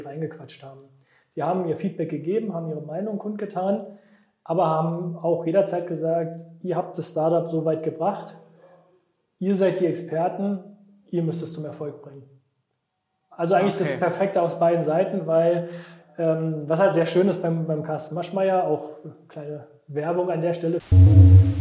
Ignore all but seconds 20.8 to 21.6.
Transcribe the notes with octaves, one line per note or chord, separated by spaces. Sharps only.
F#2
G#2
F#2